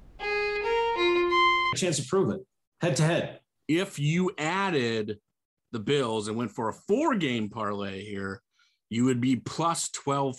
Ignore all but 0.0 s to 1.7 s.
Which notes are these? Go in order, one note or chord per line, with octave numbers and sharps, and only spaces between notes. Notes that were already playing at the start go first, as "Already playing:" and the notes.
G#4
A#4
F4
C6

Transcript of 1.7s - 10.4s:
chance to prove it head to head. If you added the Bills and went for a four game parlay here, you would be plus twelve